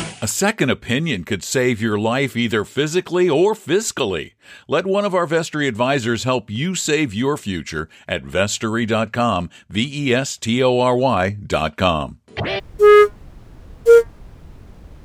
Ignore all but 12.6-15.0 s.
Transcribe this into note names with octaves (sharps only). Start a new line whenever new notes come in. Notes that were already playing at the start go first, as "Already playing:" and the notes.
G#4
A#4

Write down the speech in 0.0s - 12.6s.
A second opinion could save your life either physically or fiscally. Let one of our Vestory advisors help you save your future at vestory.com, V E S T O R Y.com.